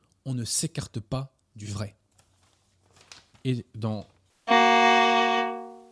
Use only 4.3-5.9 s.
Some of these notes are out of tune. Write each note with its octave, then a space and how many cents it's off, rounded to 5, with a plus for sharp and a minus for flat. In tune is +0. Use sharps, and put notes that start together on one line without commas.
A#3 +0 F#4 +15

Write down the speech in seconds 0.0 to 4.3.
on ne s'écarte pas du vrai. Et dans